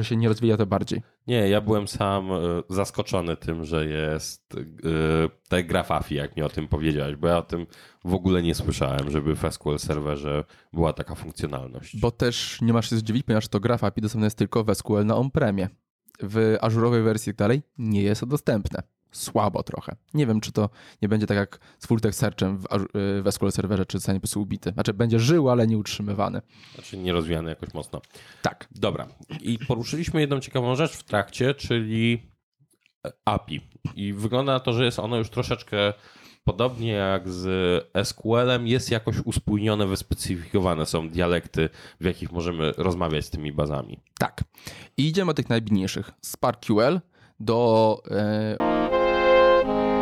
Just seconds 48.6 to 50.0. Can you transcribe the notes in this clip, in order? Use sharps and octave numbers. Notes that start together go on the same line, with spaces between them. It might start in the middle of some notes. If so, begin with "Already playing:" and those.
Already playing: F3 A#3 D#4
G#3 C4 F4 C5
D#3 G#3 C4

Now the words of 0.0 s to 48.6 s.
się nie rozwija to bardziej. Nie, ja byłem sam e, zaskoczony tym, że jest yy, te grafafi, jak mi o tym powiedziałeś, bo ja o tym w ogóle nie słyszałem, żeby w SQL serwerze była taka funkcjonalność. Bo też nie masz się zdziwić, ponieważ to grafafi dostępne jest tylko w SQL na on-premie. W ażurowej wersji i tak dalej nie jest to dostępne słabo trochę. Nie wiem, czy to nie będzie tak jak z full text searchem w, w SQL serwerze, czy zostanie po prostu ubity. Znaczy będzie żył, ale nie utrzymywany. Znaczy nie rozwijany jakoś mocno. Tak. Dobra. I poruszyliśmy jedną ciekawą rzecz w trakcie, czyli API. I wygląda na to, że jest ono już troszeczkę podobnie jak z SQL-em, jest jakoś uspójnione, wyspecyfikowane są dialekty, w jakich możemy rozmawiać z tymi bazami. Tak. I idziemy od tych najbiedniejszych. SparkQL do, e,